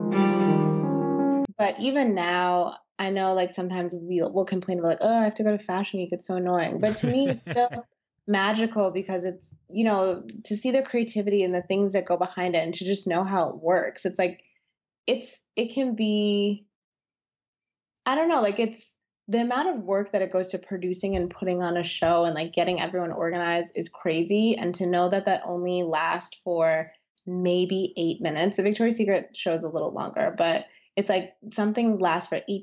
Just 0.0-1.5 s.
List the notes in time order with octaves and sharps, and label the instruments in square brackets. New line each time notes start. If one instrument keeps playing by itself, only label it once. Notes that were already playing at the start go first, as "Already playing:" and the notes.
Already playing: [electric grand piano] D#3 F3 G#3
[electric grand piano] F3 [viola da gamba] G3
[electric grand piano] F3
D#3
D#3
C#4
C#4
C#4